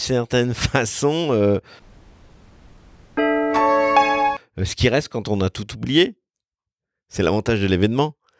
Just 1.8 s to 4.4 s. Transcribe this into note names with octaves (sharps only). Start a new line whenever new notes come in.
D4 A4 E5
C#5 A5 C#6
G#5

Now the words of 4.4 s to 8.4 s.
ce qui reste quand on a tout oublié. C'est l'avantage de l'événement,